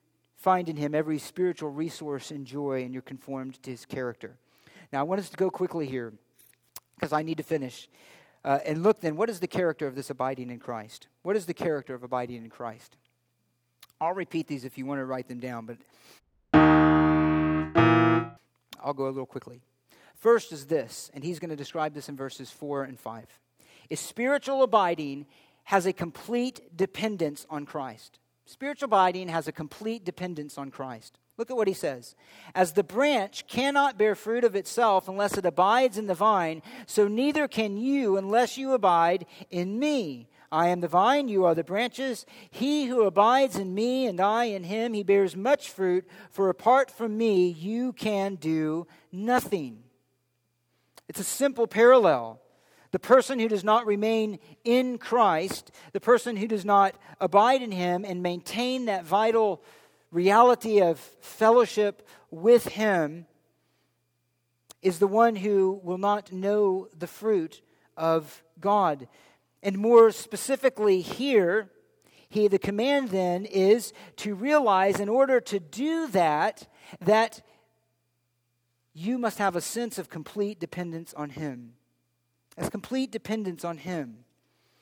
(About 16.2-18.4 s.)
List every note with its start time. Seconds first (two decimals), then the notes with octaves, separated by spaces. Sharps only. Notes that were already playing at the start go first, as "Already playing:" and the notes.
16.54 D#2 D#3 D#4
17.75 A#2 E3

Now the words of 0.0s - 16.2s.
find in him every spiritual resource and joy, and you're conformed to his character. Now, I want us to go quickly here because I need to finish. Uh, and look then, what is the character of this abiding in Christ? What is the character of abiding in Christ? I'll repeat these if you want to write them down, but